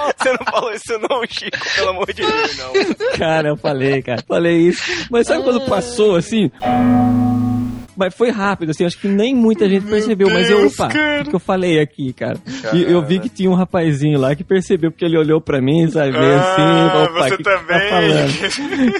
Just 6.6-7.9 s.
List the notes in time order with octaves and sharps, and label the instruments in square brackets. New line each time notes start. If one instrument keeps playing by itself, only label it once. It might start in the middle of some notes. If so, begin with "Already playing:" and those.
[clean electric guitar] A2 B3 A#4 C#5 D#5 F#5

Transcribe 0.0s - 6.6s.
Você não falou isso não, Chico. Pelo amor de Deus, não. Cara, eu falei, cara. Falei isso. Mas sabe quando passou assim?